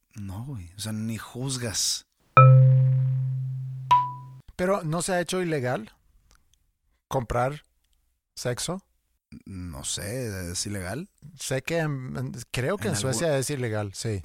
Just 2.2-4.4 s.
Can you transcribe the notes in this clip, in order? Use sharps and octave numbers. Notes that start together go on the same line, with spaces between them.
C3
B5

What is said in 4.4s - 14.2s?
Pero no se ha hecho ilegal comprar sexo. No sé, ¿es ilegal? Sé que creo que en, en Suecia es ilegal, sí.